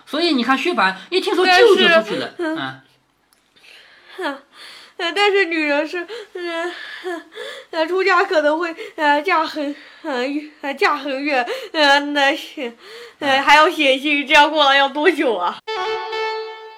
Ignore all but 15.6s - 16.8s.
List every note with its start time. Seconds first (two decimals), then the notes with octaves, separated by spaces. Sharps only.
15.68 A4
15.77 F#4
15.85 A4
16.12 A4